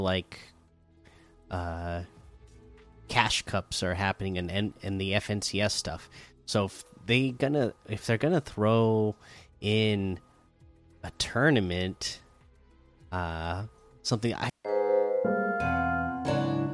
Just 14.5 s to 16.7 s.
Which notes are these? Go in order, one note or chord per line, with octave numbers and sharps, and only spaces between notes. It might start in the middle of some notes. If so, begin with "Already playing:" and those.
G#2 B4 C5
G3 G#3 A#3 F4
E2 B2 C4 F#5
G#2 C#3 E3 F#3 D4